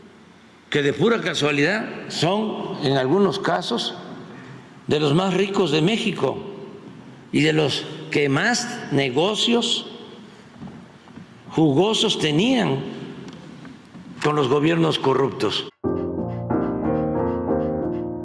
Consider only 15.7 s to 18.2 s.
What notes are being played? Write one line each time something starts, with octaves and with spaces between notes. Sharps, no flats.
G1 F2 F3 D#4 G4
A#1 A#2 F3
C2 A#2 F3 D#4 G4
D#2 D#3 C4
F2 F3 A#3
D#2 D#3 C4 G4
A#2 F3 D#4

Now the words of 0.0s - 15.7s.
que de pura casualidad son en algunos casos de los más ricos de México y de los que más negocios jugosos tenían con los gobiernos corruptos.